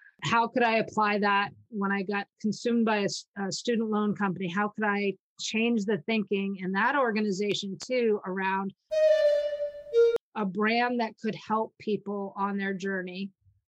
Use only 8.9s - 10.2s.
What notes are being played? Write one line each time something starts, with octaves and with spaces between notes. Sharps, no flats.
D#5
D5
D5
A#4